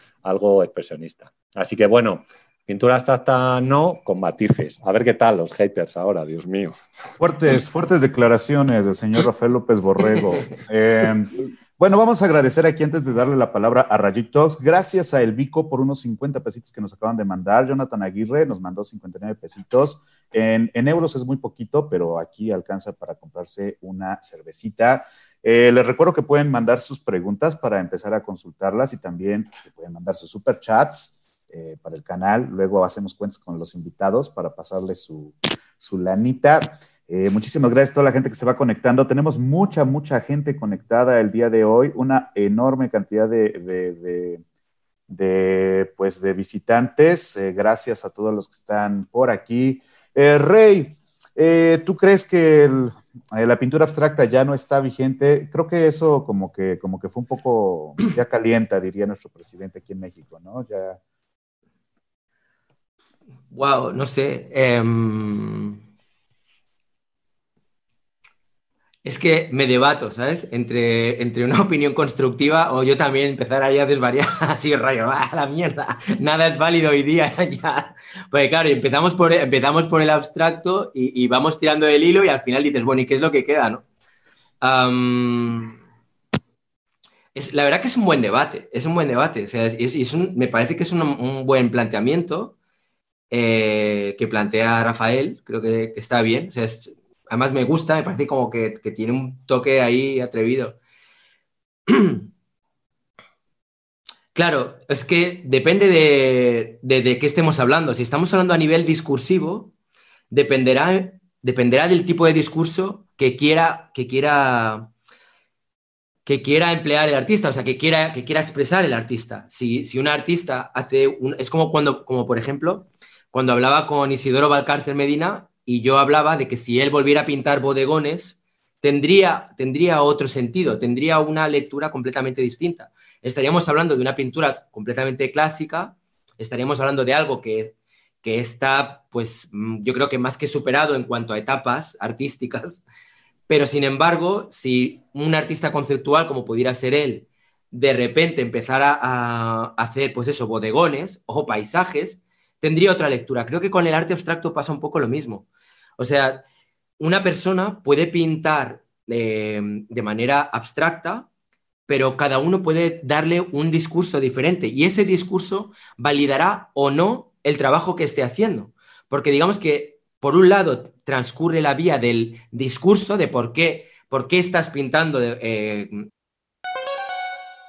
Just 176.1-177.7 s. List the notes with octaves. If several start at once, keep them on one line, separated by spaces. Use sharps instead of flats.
F#5
C5
C#5
G5
F#5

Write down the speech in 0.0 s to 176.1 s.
algo expresionista. Así que bueno, pintura abstracta no, con matices. A ver qué tal los haters ahora, Dios mío. Fuertes, fuertes declaraciones del señor Rafael López Borrego. Eh, bueno, vamos a agradecer aquí antes de darle la palabra a Rajit Talks. Gracias a El Vico por unos 50 pesitos que nos acaban de mandar. Jonathan Aguirre nos mandó 59 pesitos. En, euros es muy poquito, pero aquí alcanza para comprarse una cervecita. Eh, les recuerdo que pueden mandar sus preguntas para empezar a consultarlas y también pueden mandar sus superchats. eh, para el canal. Luego hacemos cuentas con los invitados para pasarles su, su lanita. Eh, muchísimas gracias a toda la gente que se va conectando. Tenemos mucha, mucha gente conectada el día de hoy, una enorme cantidad de, pues, de visitantes. Eh, gracias a todos los que están por aquí. Eh, Rey, ¿tú crees que la pintura abstracta ya no está vigente? Creo que eso como que, como que fue un poco, ya calienta, diría nuestro presidente aquí en México, ¿no? Ya. Wow, no sé. Em, es que me debato, ¿sabes? Entre, entre una opinión constructiva o yo también empezar ahí a desvariar así rayo, ¡ah, la mierda! Nada es válido hoy día ya. Porque claro, empezamos por, empezamos por el abstracto y, vamos tirando del hilo y al final dices, bueno, ¿y qué es lo que queda, no? es, la verdad que es un buen debate, es un buen debate. O sea, es, me parece que es un, buen planteamiento eh, que plantea Rafael, creo que, está bien. O sea, es, además me gusta, me parece como que, tiene un toque ahí atrevido. Claro, es que depende de, de, qué estemos hablando. Si estamos hablando a nivel discursivo, dependerá, dependerá del tipo de discurso que quiera, que quiera, que quiera emplear el artista, o sea, que quiera, que quiera expresar el artista. Si, si un artista hace un, es como cuando, como por ejemplo, cuando hablaba con Isidoro Valcárcel Medina, y yo hablaba de que si él volviera a pintar bodegones, tendría, tendría otro sentido, tendría una lectura completamente distinta. Estaríamos hablando de una pintura completamente clásica, estaríamos hablando de algo que, que está, pues mm, yo creo que más que superado en cuanto a etapas artísticas, pero sin embargo, si un artista conceptual como pudiera ser él, de repente empezara a hacer, pues eso, bodegones o paisajes, tendría otra lectura. Creo que con el arte abstracto pasa un poco lo mismo. O sea, una persona puede pintar eh, de manera abstracta, pero cada uno puede darle un discurso diferente y ese discurso validará o no el trabajo que esté haciendo. Porque digamos que, por un lado, transcurre la vía del discurso de por qué, por qué estás pintando eh,